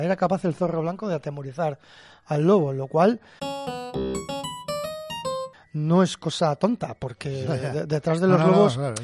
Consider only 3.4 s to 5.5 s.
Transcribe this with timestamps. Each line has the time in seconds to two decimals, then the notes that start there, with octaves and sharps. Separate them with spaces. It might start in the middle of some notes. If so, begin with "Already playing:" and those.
3.42 C#4
3.67 B3
3.94 C2
4.15 C#6
4.29 C#4
4.44 B5
4.68 D5
4.84 D#5
5.10 A#5
5.25 C5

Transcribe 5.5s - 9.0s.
no es cosa tonta, porque de- detrás de No, los no, no, lobos,